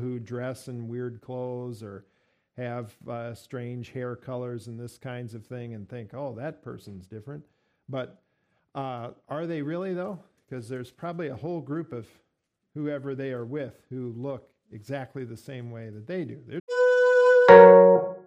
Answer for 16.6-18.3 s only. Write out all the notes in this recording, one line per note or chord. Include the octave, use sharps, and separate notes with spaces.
B4
F#3 A#4 C#5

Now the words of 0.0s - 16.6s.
who dress in weird clothes or have uh, strange hair colors and this kinds of thing and think, "Oh, that person's different." But uh, are they really though? Because there's probably a whole group of whoever they are with who look exactly the same way that they do. They're